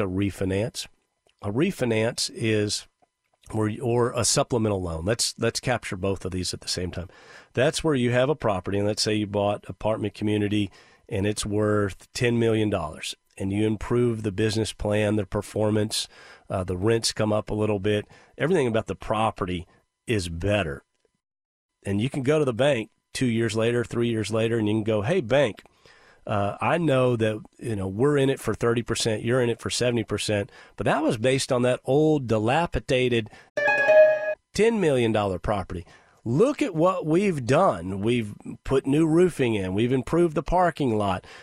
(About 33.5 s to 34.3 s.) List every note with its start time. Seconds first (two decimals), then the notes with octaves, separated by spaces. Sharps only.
33.57 D5
33.67 G#5
33.78 C#5
33.88 D#5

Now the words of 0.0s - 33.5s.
refinance? A refinance is where or a supplemental loan. Let's let's capture both of these at the same time. That's where you have a property, and let's say you bought apartment community, and it's worth ten million dollars, and you improve the business plan, the performance, uh, the rents come up a little bit. Everything about the property is better, and you can go to the bank two years later, three years later, and you can go, "Hey, bank." Uh, I know that you know we're in it for 30%, you're in it for 70%, but that was based on that old dilapidated